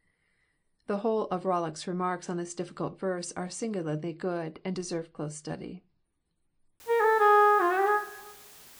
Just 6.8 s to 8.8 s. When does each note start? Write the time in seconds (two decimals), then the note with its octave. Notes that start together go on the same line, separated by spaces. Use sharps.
6.89 A#4
7.00 G#4
7.04 A4
7.20 G#4
7.61 F4
7.70 F#4
7.78 G4
7.87 G#4